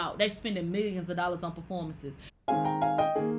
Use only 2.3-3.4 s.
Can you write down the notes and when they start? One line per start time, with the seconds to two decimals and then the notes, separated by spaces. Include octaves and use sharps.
2.48 D#3 G#3 C4 F5 G#5
2.65 G5 A#5
2.81 F5 G#5
2.98 D#5 G5
3.15 D#3 A#3 G#4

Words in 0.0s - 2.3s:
out. They spending millions of dollars on performances.